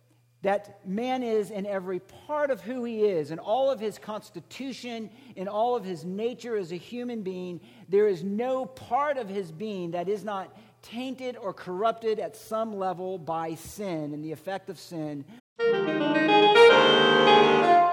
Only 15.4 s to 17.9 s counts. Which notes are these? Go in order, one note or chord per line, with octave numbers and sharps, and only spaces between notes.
F2 D#3 G#3 A#4
G4
D#4
D4
D#4
G#4
G#4
A#4
D#2 D3 G#3 C5
G#4
G4
F4